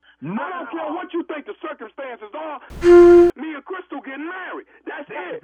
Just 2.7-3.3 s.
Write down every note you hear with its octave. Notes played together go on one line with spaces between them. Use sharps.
F4